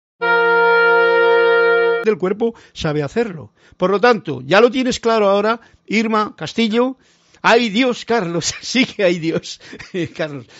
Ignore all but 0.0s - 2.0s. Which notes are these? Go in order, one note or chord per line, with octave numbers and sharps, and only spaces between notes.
F3 A#4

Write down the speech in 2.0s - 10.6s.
del cuerpo sabe hacerlo. Por lo tanto, ya lo tienes claro ahora, Irma Castillo, hay Dios, Carlos, sí que hay Dios, Carlos.